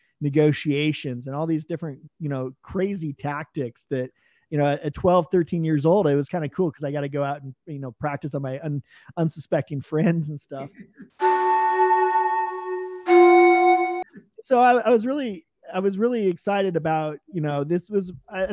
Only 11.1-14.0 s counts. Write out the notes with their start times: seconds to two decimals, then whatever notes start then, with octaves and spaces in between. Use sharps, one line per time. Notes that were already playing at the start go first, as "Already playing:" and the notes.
11.21 F#4 A5
13.08 F4 F#5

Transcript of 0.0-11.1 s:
negotiations and all these different, you know, crazy tactics that, you know, at 12, 13 years old, it was kind of cool because I got to go out and, you know, practice on my un, unsuspecting friends and stuff.